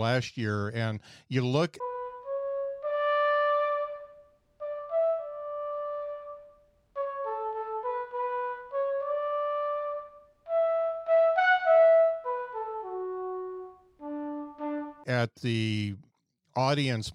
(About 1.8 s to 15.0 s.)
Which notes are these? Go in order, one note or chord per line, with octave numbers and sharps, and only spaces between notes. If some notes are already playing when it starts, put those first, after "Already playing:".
Already playing: B4
C#5
D5
D5
E5
D5
C#5
A4
A4
B4
B4
C#5
D5
E5
E5
F#5
E5
B4
A4
F#4
D4
D4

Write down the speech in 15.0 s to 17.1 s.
at the audience